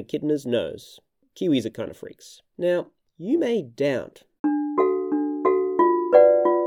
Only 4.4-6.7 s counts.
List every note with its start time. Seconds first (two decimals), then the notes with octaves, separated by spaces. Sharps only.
4.44 D4
4.78 F#4 A4 F5
5.12 D4
5.45 F#4 A4 F5
5.79 F4
6.13 B4 D5 F#5
6.45 F4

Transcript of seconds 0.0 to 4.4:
echidna's nose. Kiwis are kind of freaks. Now, you may doubt